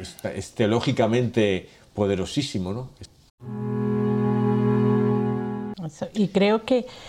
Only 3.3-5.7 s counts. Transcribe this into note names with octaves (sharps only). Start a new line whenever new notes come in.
B2 G#3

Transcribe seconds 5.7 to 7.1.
Y creo que